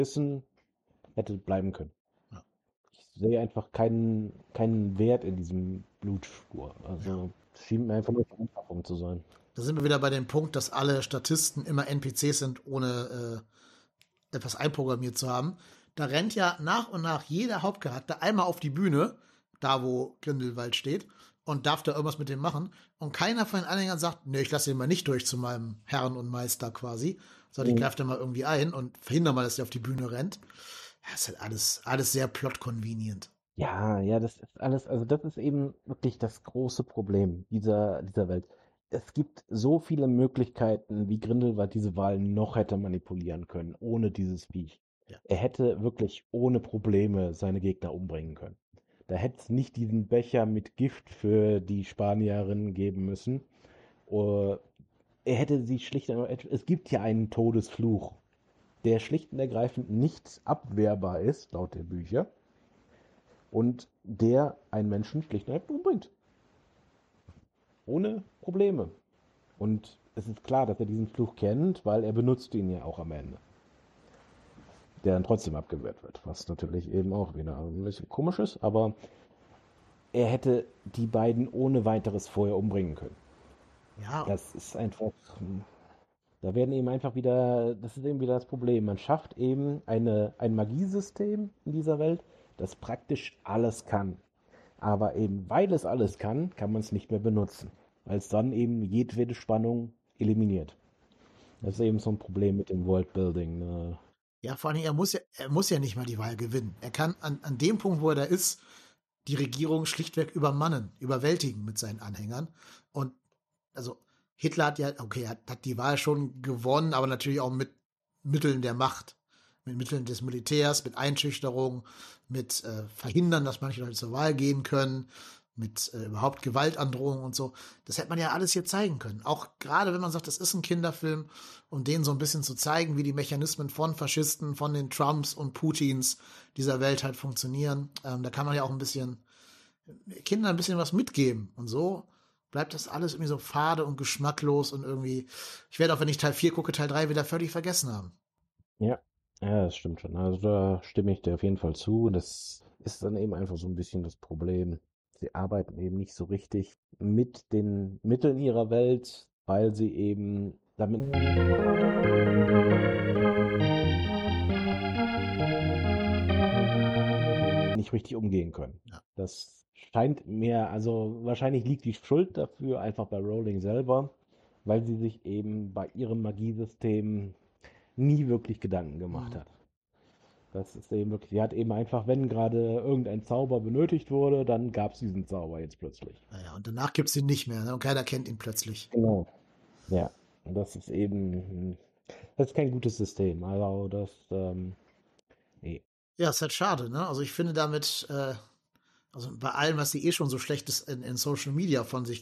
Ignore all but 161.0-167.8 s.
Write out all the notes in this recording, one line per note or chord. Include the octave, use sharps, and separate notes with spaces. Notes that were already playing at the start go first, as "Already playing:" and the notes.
Already playing: C#3
F2 F5 G#5
F3 A#4
G#3 G#4
C5
F3 A#4
G#2 G#4 C5
G#3 A#4
G#2 G#4 C5
F3 A#4 C#5
G#2
G#3 G#4 C5
G#2
D#3 G5 A#5
F2
G#3
F2
G3 F5 G#5
G2
A#3 F5 G#5
G2
D#3 F5 G#5
F2
G#3
F2
G3 D#5 G5
A#2
A#3
A#2
D#3
G2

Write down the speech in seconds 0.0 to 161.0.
Wissen, hätte bleiben können. Ja. Ich sehe einfach keinen, keinen Wert in diesem Blutspur. Also ja. schien mir einfach nur Verunfallung zu sein. Da sind wir wieder bei dem Punkt, dass alle Statisten immer NPCs sind, ohne äh, etwas einprogrammiert zu haben. Da rennt ja nach und nach jeder Hauptcharakter einmal auf die Bühne, da wo Grindelwald steht, und darf da irgendwas mit dem machen. Und keiner von den Anhängern sagt, nee, ich lasse ihn mal nicht durch zu meinem Herrn und Meister quasi, sondern mhm. ich greife da mal irgendwie ein und verhindere mal, dass er auf die Bühne rennt. Das ist halt alles, alles sehr plot-convenient. Ja, ja, das ist alles, also das ist eben wirklich das große Problem dieser, dieser Welt. Es gibt so viele Möglichkeiten, wie Grindelwald diese Wahl noch hätte manipulieren können, ohne dieses Viech. Ja. Er hätte wirklich ohne Probleme seine Gegner umbringen können. Da hätte es nicht diesen Becher mit Gift für die Spanierinnen geben müssen. Uh, er hätte sie schlicht und es gibt ja einen Todesfluch, der schlicht und ergreifend nicht abwehrbar ist, laut der Bücher, und der einen Menschen schlicht und ergreifend umbringt. Ohne Probleme. Und es ist klar, dass er diesen Fluch kennt, weil er benutzt ihn ja auch am Ende. Der dann trotzdem abgewehrt wird, was natürlich eben auch wieder ein bisschen komisch ist, aber er hätte die beiden ohne weiteres vorher umbringen können. Ja. Das ist einfach, da werden eben einfach wieder, das ist eben wieder das Problem. Man schafft eben eine, ein Magiesystem in dieser Welt, das praktisch alles kann. Aber eben weil es alles kann, kann man es nicht mehr benutzen. Weil es dann eben jedwede Spannung eliminiert. Das ist eben so ein Problem mit dem Worldbuilding. Ne? Ja, vor allem, er muss ja, er muss ja nicht mal die Wahl gewinnen. Er kann an, an dem Punkt, wo er da ist, die Regierung schlichtweg übermannen, überwältigen mit seinen Anhängern. Und also Hitler hat ja, okay, hat, hat die Wahl schon gewonnen, aber natürlich auch mit Mitteln der Macht, mit Mitteln des Militärs, mit Einschüchterung, mit äh, Verhindern, dass manche Leute zur Wahl gehen können, mit äh, überhaupt Gewaltandrohung und so. Das hätte man ja alles hier zeigen können. Auch gerade wenn man sagt, das ist ein Kinderfilm, um denen so ein bisschen zu zeigen, wie die Mechanismen von Faschisten, von den Trumps und Putins dieser Welt halt funktionieren. Ähm, da kann man ja auch ein bisschen Kindern ein bisschen was mitgeben. Und so bleibt das alles irgendwie so fade und geschmacklos und irgendwie, ich werde auch, wenn ich Teil 4 gucke, Teil 3 wieder völlig vergessen haben. Ja, ja, das stimmt schon. Also da stimme ich dir auf jeden Fall zu. Das ist dann eben einfach so ein bisschen das Problem. Sie arbeiten eben nicht so richtig mit den Mitteln ihrer Welt, weil sie eben damit